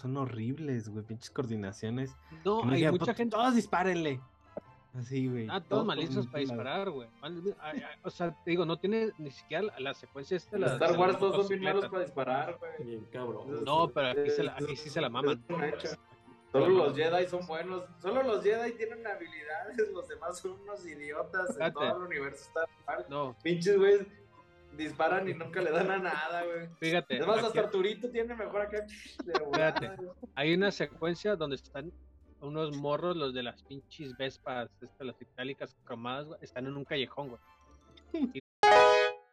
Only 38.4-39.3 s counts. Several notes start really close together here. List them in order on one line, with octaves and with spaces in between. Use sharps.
G#4 F#5 D#5 B4 G#5